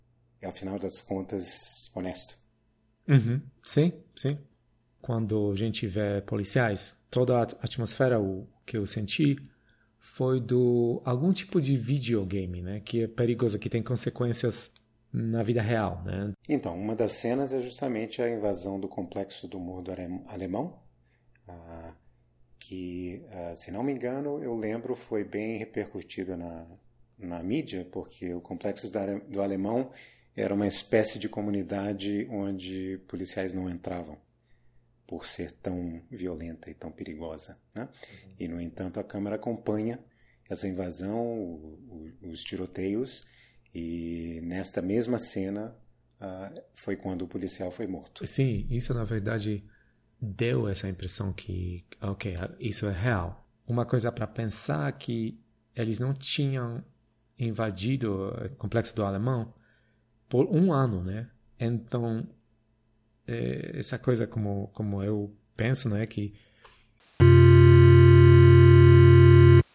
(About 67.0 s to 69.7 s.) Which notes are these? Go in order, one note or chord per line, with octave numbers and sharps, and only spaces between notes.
F#2 C3 F4